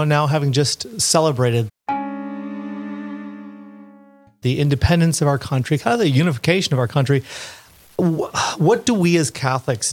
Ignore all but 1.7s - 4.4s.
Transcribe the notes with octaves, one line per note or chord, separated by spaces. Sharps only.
G#3 C#4 D4 G#5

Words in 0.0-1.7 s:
now having just celebrated